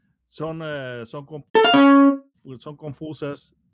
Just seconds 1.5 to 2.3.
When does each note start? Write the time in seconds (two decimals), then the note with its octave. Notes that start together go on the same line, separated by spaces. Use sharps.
1.55 A4
1.64 F5
1.74 C#4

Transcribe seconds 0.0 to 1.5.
son, son,